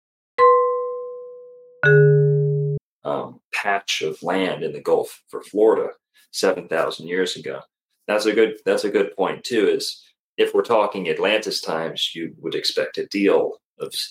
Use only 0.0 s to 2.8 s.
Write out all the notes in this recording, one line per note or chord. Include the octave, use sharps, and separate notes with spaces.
B4 C6
D3 G#4